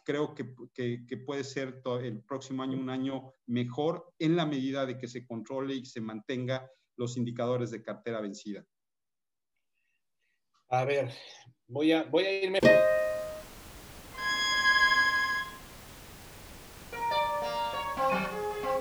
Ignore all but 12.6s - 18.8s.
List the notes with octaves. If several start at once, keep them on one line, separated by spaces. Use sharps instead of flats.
C5 D#5
C6 G#6
A#4
D5
A#3
C#5
C4
F#3
G#4
G#4
C4